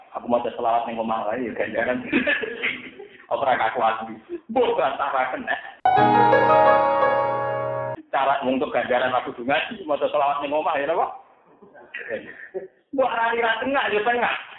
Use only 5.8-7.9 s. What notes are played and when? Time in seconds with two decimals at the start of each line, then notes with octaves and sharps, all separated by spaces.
5.85 F#5
5.96 B2 G#3 D#4 G#4 G#5
6.14 A#4 A#5
6.32 C#5 C#6
6.48 D#5 D#6
6.66 C#5 C#6
7.01 C#5 C#6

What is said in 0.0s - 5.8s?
aku mau selawat nih ngomong lagi, ya gandaran. Aku rakyat kuat, bukan tak rakyat.